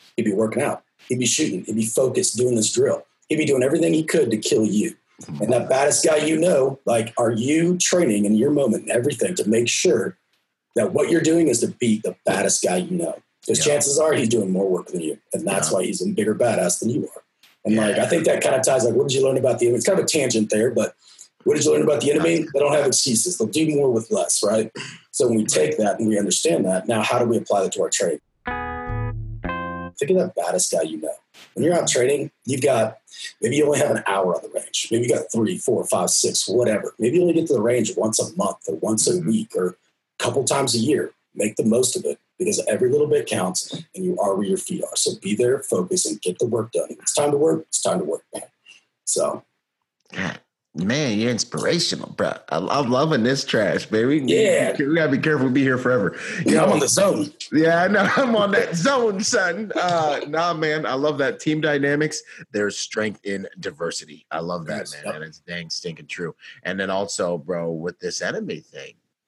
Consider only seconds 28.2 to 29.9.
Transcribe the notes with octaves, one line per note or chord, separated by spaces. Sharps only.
D#1 D#2 B3 G#4
D#1 A2
F2 E4 C5